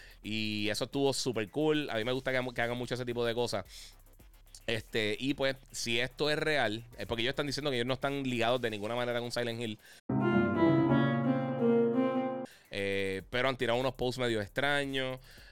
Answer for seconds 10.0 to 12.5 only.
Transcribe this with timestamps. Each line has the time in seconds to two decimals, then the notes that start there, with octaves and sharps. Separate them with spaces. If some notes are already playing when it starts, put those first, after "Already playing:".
10.09 G#2 C3
10.21 F4
10.33 G2 A#2
10.55 E3 E4
10.66 C#3
10.78 C3
10.89 A#2 C#3 C#4
11.24 C4
11.59 A#3
11.93 C4